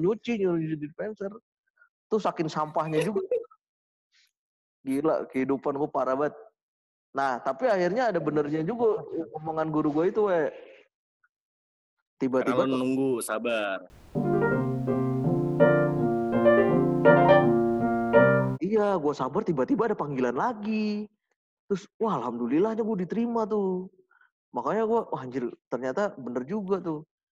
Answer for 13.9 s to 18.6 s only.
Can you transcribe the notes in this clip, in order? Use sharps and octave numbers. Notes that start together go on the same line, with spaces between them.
D3 G3 A#3
F4
G4
A#4
C3 A#3 G4 C5
C3 A#3 G4 C5
D3 F3 C4
D3 F3 C4 A#4 D5
A#2 A#3
A#2 A#3 C5
D5
G4 C5
D3 F3 C4
D3 F3 C4 A#4 D5
C5 F5
A#5
D5 G5
A#2 A#3
A#2 A#3
C3 G3 C4 A#4 D5